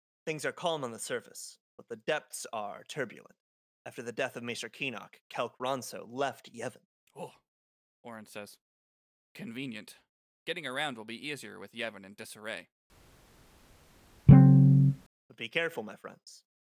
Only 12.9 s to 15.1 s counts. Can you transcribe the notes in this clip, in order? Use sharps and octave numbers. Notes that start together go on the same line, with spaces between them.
C#3 F#3 C4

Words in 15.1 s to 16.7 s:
But be careful, my friends.